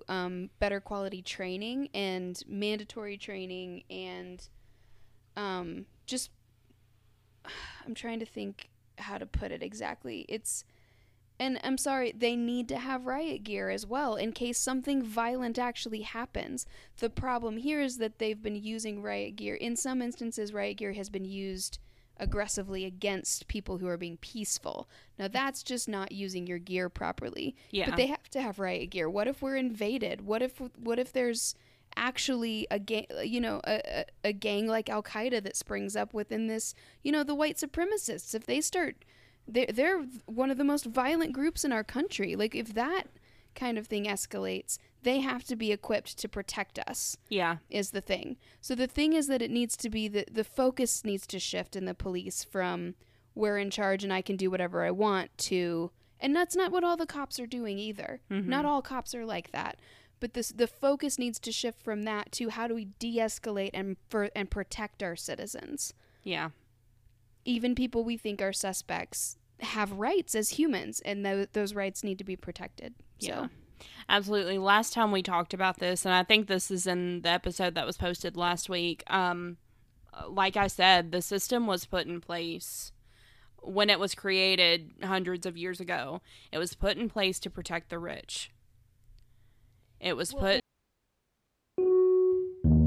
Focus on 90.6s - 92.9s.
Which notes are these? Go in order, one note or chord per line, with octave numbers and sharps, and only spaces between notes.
F#4
D#2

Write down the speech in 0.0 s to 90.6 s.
um, better quality training and mandatory training and um, just i'm trying to think how to put it exactly. It's and i'm sorry they need to have riot gear as well in case something violent actually happens. The problem here is that they've been using riot gear. In some instances riot gear has been used aggressively against people who are being peaceful. Now that's just not using your gear properly. Yeah. but they have to have riot gear. What if we're invaded? What if what if there's actually a gang you know a, a, gang like al-qaeda that springs up within this you know the white supremacists? If they start they're, they're one of the most violent groups in our country. Like if that kind of thing escalates they have to be equipped to protect us yeah is the thing. So the thing is that it needs to be the the focus needs to shift in the police from we're in charge and I can do whatever I want to and that's not what all the cops are doing either. Mm-hmm. Not all cops are like that. But this the focus needs to shift from that to how do we de-escalate and for, and protect our citizens. yeah Even people we think are suspects have rights as humans and tho- those rights need to be protected. Yeah. So Absolutely. Last time we talked about this, and I think this is in the episode that was posted last week. Um, like I said, the system was put in place when it was created hundreds of years ago. It was put in place to protect the rich. It was well, put.